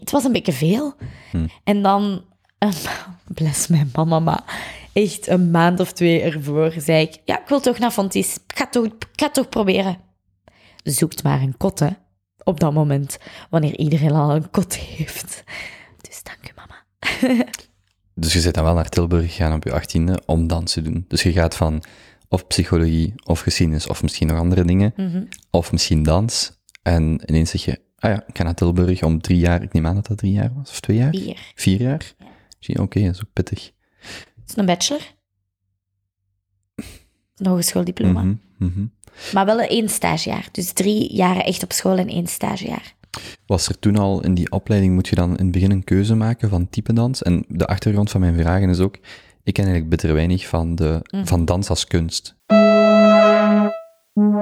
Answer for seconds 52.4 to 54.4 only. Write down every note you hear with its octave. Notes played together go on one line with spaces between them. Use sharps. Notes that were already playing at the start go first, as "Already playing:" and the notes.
G#3 E5
G#3